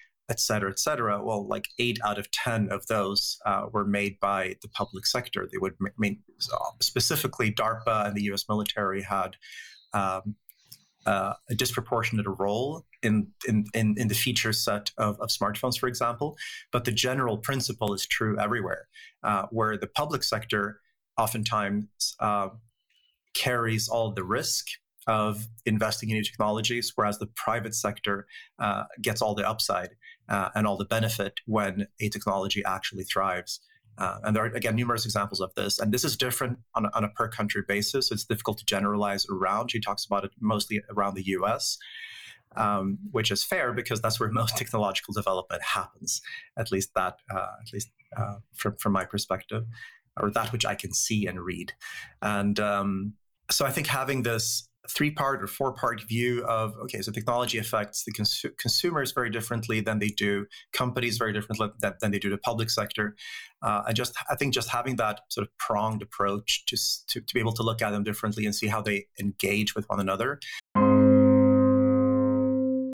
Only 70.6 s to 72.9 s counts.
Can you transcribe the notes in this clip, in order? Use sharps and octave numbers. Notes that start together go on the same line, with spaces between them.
G#2 C4 C5 C6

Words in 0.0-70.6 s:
et cetera, et cetera. Well, like eight out of 10 of those uh, were made by the public sector. They would mean specifically DARPA and the US military had um, uh, a disproportionate role in, in, in, in, the feature set of, of smartphones, for example. But the general principle is true everywhere, uh, where the public sector oftentimes uh, carries all the risk of investing in new technologies, whereas the private sector uh, gets all the upside uh, and all the benefit when a technology actually thrives. Uh, and there are, again, numerous examples of this. And this is different on a, on a per country basis. It's difficult to generalize around. She talks about it mostly around the US, um, which is fair because that's where most technological development happens, at least that, uh, at least uh, from, from my perspective, or that which I can see and read. And um, so I think having this three part or four part view of okay so technology affects the cons- consumers very differently than they do companies very differently than, than they do the public sector uh, i just i think just having that sort of pronged approach to, to, to be able to look at them differently and see how they engage with one another